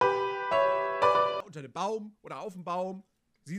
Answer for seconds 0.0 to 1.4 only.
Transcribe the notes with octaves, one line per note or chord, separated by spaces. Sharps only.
G4 B4
C#5 E5
B4 D5
B4 D5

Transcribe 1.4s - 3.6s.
unter dem Baum oder auf dem Baum. Sie